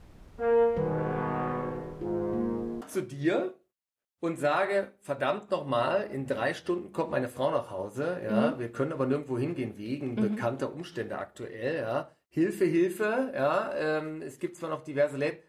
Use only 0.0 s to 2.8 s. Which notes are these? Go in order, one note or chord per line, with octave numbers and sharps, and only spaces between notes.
A#3
G#1 G#2 B2 D#3 G3 B4
G#2 F4
A#3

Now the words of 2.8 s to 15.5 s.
ich zu dir und sage, verdammt nochmal, in drei Stunden kommt meine Frau nach Hause, ja, mhm. wir können aber nirgendwo hingehen wegen mhm. bekannter Umstände aktuell, ja. Hilfe, Hilfe, ja, ähm, es gibt zwar noch diverse Läden.